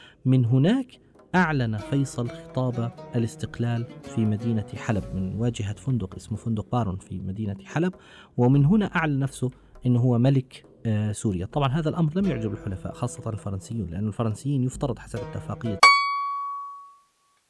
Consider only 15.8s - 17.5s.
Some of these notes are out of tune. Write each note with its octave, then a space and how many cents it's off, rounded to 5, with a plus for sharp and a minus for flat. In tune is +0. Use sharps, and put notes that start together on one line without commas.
C#6 +25